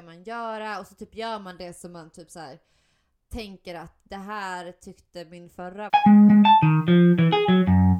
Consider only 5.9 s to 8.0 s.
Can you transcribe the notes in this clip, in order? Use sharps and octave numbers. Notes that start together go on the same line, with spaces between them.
G#5
G#3
G#3
A5
D#3
F3
E3
G#4
F#3
F#2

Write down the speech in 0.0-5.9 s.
man göra? Och så typ gör man det som man typ så här tänker att det här tyckte min förra